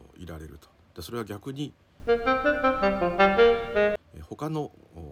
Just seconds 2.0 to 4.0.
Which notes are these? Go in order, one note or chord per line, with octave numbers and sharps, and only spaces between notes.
A#3
C4
D4
C4
G3
F3
G3
A#3
G#3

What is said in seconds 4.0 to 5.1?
他の